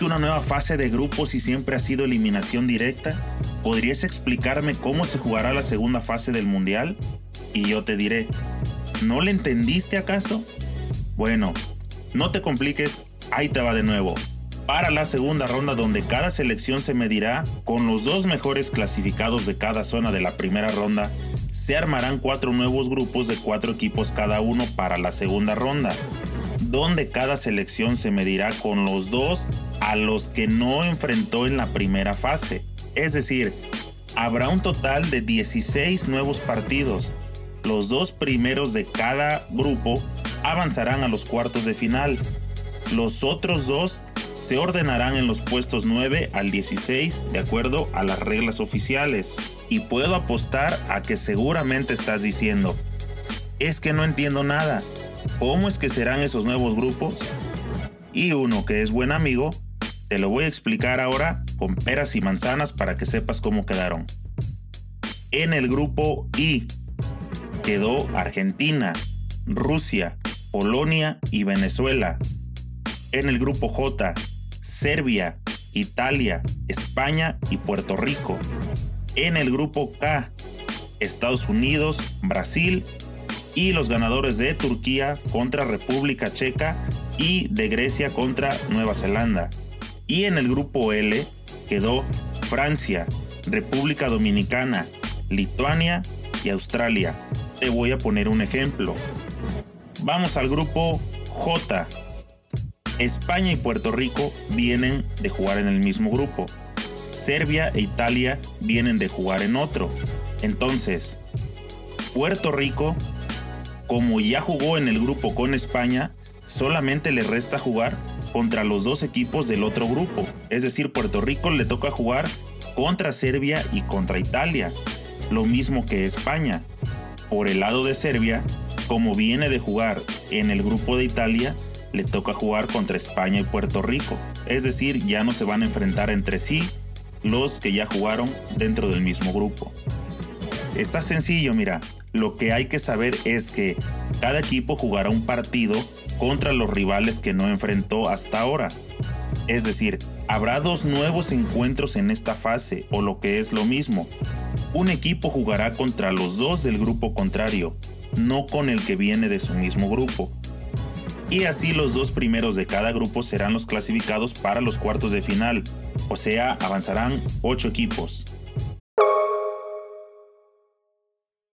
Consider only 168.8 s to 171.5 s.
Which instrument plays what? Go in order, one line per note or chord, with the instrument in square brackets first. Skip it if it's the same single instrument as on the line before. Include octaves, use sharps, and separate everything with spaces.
[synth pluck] G#4 C5 D#5 C#6